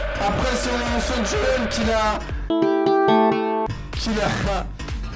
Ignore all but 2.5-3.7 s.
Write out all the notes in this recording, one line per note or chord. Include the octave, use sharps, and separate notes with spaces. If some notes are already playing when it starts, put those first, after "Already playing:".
Already playing: A3 E4
G4
G4
A3
A3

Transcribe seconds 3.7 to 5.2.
qu'il a,